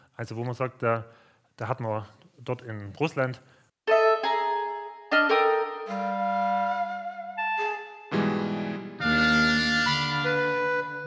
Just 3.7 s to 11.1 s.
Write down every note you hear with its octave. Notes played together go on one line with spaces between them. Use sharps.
A4 D#5 E5
G#4 A#5
D4 D#5 F6
A4 A#4 G5 D#6
G3 F5
A5
G#4
G#2 B2 E3 G3 G#3
D#2 D4 F5
D3 B5
B4